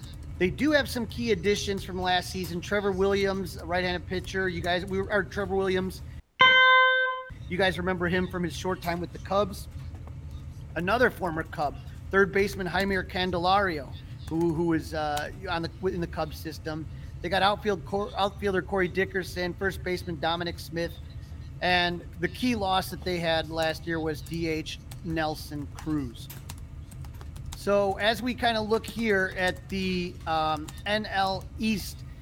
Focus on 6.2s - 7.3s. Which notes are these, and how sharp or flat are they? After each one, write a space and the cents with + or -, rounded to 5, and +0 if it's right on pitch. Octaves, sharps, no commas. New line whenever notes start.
C5 -25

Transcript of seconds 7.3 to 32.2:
you guys remember him from his short time with the Cubs. Another former Cub, third baseman Jeimer Candelario, who who is uh, on the in the Cubs system. They got outfield outfielder Corey Dickerson, first baseman Dominic Smith, and the key loss that they had last year was DH Nelson Cruz. So as we kind of look here at the um, NL East